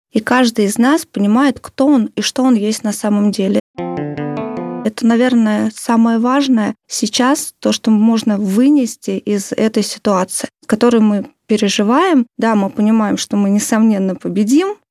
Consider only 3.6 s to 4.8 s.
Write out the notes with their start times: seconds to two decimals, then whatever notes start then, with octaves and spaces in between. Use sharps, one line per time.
3.77 F3 C4
3.97 D3
4.17 D3 B3
4.37 A3
4.57 F3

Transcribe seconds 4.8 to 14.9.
Это, наверное, самое важное сейчас, то, что можно вынести из этой ситуации, с которой мы переживаем. Да, мы понимаем, что мы, несомненно, победим,